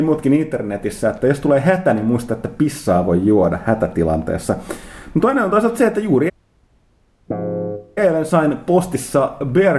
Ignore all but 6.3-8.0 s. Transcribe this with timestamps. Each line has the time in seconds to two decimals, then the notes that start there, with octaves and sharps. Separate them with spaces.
7.30 G#2 C3 F3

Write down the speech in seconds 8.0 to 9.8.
eilen sain postissa Bear